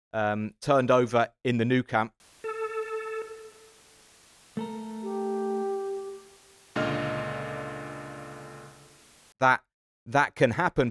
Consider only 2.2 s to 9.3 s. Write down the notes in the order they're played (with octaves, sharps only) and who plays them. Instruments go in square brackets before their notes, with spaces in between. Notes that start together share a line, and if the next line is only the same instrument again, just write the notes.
[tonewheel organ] A4
[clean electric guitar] A3 A4 A#4
[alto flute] G4
[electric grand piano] C#2 A#2 D3 A#3 D#5 F6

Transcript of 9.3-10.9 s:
That that can happen.